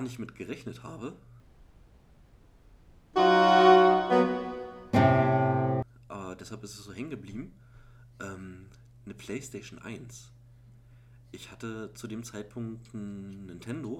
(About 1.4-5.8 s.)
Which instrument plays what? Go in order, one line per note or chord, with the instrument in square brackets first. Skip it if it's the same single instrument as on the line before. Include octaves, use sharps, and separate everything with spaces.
[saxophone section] F#3 D#4 F4 F#4
F#3 A#3 B3
[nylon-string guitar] A2 C3 A3 C4 C#4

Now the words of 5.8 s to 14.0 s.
aber deshalb ist es so hängen geblieben, ähm, eine PlayStation 1. Ich hatte zu dem Zeitpunkt ein Nintendo,